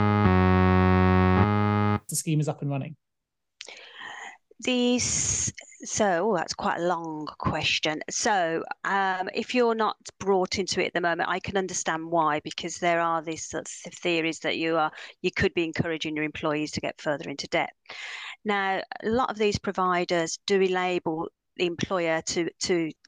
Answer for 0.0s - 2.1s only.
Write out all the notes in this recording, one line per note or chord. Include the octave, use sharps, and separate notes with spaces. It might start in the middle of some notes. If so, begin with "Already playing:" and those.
Already playing: G#2
F#2
G#2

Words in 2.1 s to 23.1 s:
the scheme is up and running? These so oh, that's quite a long question. So um, if you're not brought into it at the moment, I can understand why because there are these sorts of theories that you are you could be encouraging your employees to get further into debt. Now, a lot of these providers do label the employer to to